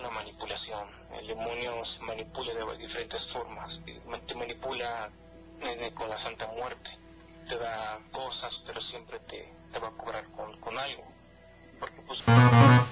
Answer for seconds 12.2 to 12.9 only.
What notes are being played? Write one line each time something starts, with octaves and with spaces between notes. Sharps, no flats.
A#2
B2
A#2
C#3
B2